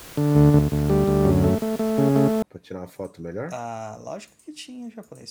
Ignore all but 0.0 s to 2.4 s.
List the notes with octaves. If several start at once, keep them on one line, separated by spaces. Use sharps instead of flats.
D3
D2
D2
D2
G3
D2
F#2
A3
A3
A3
C#3
A3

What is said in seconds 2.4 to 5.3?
Pra tirar uma foto melhor? Ah, lógico que tinha japonês.